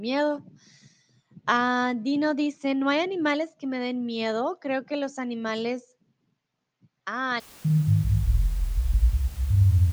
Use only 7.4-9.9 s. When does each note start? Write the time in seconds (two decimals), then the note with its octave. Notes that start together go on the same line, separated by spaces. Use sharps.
7.65 D#3
7.87 G#2
8.04 B1
8.24 F1
8.58 D#1
8.76 B1
8.93 A1
9.13 C#2
9.50 G2
9.66 F2